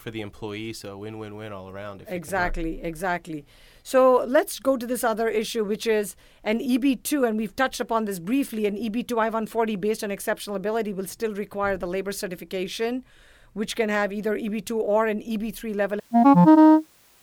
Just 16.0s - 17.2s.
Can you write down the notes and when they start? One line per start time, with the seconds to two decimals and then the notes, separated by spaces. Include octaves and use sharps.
16.14 A#3
16.24 C#4
16.35 F3
16.46 D#4
16.57 D#4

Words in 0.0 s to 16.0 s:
for the employee, so win-win-win all around. If it can work. Exactly, exactly. So let's go to this other issue, which is an EB2, and we've touched upon this briefly. An EB2 I 140 based on exceptional ability will still require the labor certification, which can have either EB2 or an EB3 level